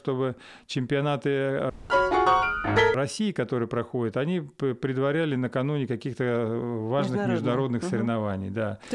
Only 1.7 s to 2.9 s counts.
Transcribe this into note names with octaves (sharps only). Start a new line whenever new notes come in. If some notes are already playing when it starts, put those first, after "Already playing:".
F#4 C#5 B5 F6
F4 F#4 G#4 F#5 C#6
C5 F#5 A#5 C#6 D#6 F#6
F6 D7
G#1 G#2
A3 A4 A#4 G#6 B6 G7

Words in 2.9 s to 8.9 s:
России, которые проходят, они предваряли накануне каких-то э, важных международных угу. соревнований. Да. То